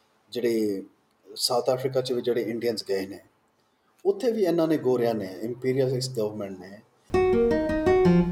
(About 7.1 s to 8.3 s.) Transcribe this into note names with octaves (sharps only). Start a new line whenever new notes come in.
F#4
A#3
D#4
D#4
F#4
F3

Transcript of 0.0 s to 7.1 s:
ਜਿਹੜੇ ਸਾਊਥ ਅਫਰੀਕਾ ਚ ਵੀ ਜਿਹੜੇ ਇੰਡੀਅਨਸ ਗਏ ਨੇ ਉੱਥੇ ਵੀ ਇਹਨਾਂ ਨੇ ਗੋਰਿਆਂ ਨੇ imperialist government ਨੇ